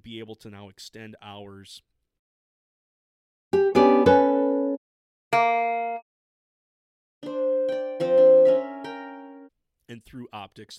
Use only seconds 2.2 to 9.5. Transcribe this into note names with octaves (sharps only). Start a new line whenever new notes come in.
G4
B3 C#4 D4 G4 D5
C#4 A4 B4
A#3
D4 C5
D5 G5
F3 C4 C5
D4
C#4 A#4 E5
A#4 G5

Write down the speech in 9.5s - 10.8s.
and through optics